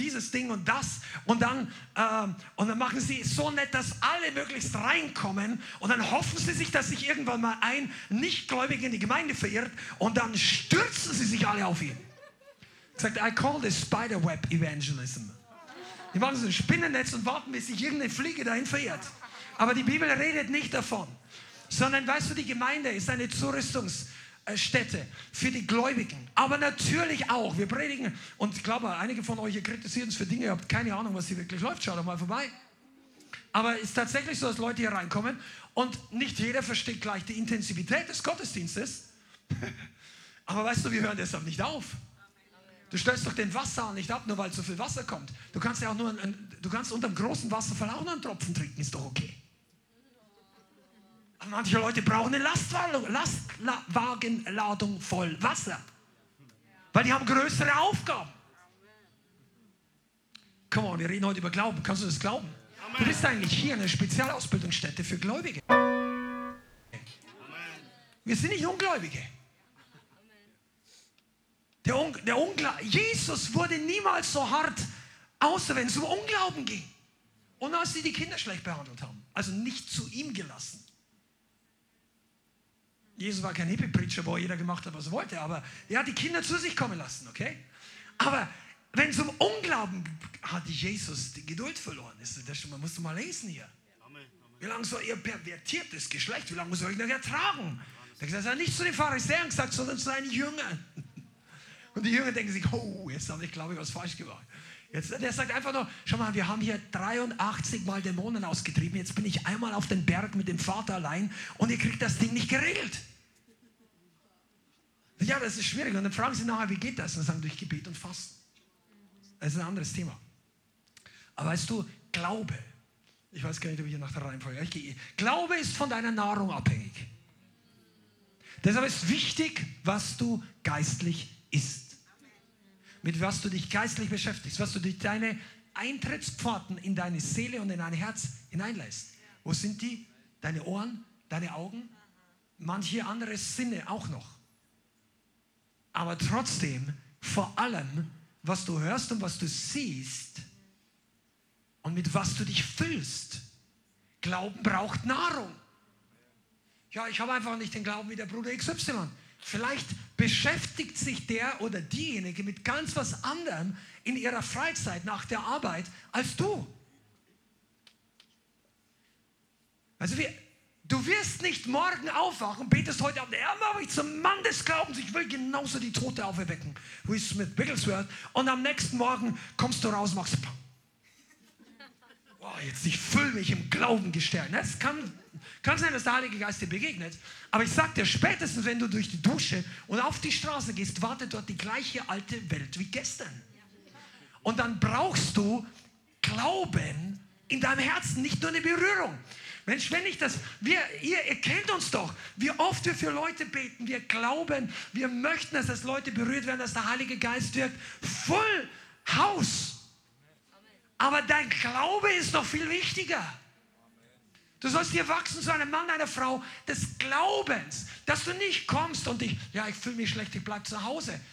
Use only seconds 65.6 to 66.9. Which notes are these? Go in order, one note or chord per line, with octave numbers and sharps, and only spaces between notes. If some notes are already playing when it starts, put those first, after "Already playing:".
B3 B4 C#5 D6 A6